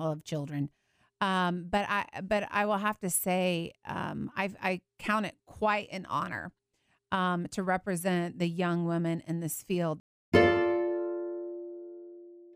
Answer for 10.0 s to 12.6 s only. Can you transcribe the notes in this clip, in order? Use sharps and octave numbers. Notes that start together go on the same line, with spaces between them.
F4 A4 D5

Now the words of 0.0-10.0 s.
I love children. Um, but I but I will have to say, um, I I count it quite an honor um, to represent the young women in this field.